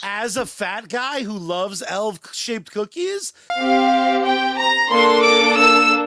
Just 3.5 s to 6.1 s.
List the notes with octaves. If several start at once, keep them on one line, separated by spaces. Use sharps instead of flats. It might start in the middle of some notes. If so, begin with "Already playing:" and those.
Already playing: F5
C4 G4
G5
A#5
A#3 D4 A4 C6
D6
E6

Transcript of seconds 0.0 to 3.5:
As a fat guy who loves elf-shaped cookies,